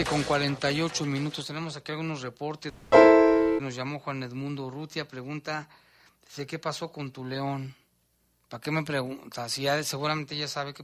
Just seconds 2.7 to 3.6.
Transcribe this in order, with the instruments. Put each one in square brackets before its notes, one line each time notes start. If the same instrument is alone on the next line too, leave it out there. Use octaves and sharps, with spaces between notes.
[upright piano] E4 A4 A#4 C5 E5